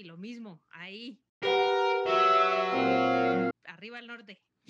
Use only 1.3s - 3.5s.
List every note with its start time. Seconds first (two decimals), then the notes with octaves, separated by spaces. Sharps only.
1.43 G4 A#4 B4 F#5
2.06 F#3 E5
2.72 A#2 C4 F5